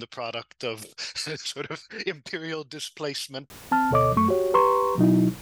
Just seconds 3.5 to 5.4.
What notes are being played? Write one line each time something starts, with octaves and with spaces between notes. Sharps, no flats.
C4 A5 F6
D2 B2 A4 C#5 D#5 D6
F#2 A3 C#6
F#4 G4 C#5
G4 B4 A#5 C6 C#6
B2 F#3 D#4 E4